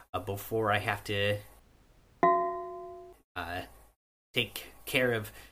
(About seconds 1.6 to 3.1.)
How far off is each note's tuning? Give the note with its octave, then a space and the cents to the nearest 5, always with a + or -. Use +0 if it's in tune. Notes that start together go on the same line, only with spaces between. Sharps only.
F#4 -25 F5 -35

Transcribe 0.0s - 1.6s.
uh, before I have to